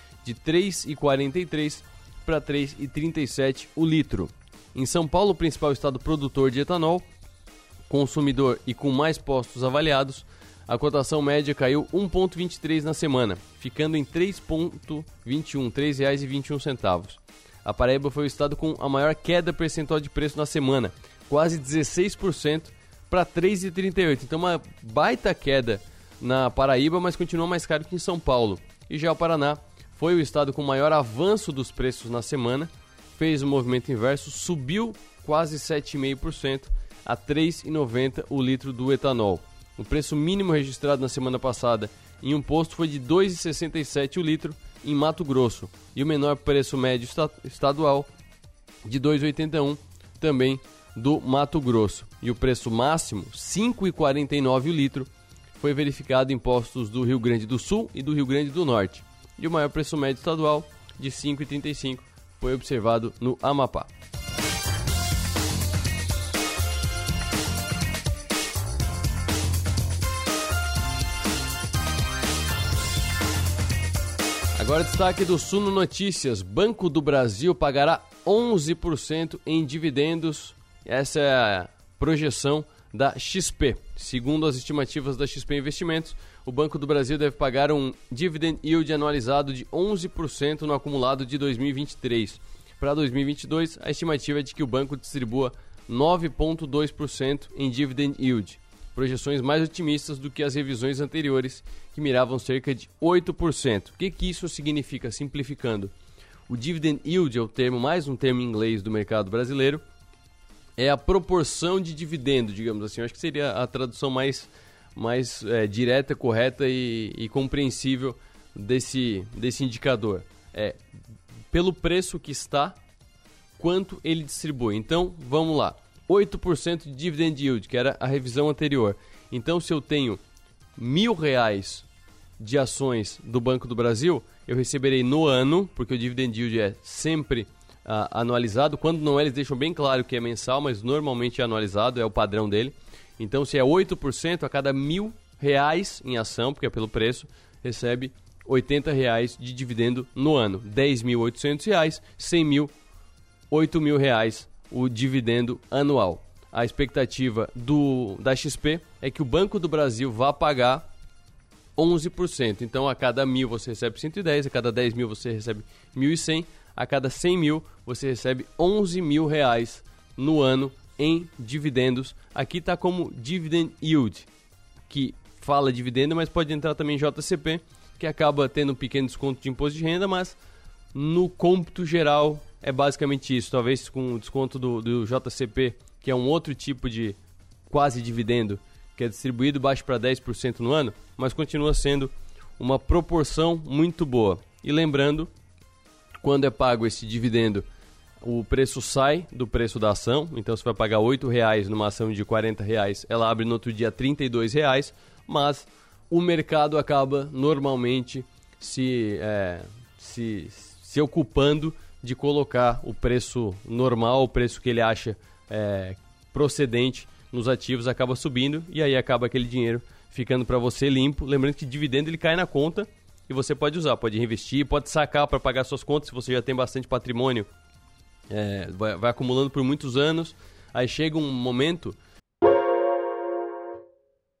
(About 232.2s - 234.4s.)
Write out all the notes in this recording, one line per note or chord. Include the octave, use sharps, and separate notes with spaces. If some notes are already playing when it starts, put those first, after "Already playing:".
F4 G#4 A#4 C5 C#5